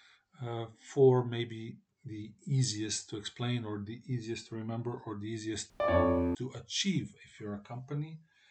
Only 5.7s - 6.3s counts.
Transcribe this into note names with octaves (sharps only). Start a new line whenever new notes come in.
D5
F2 C#5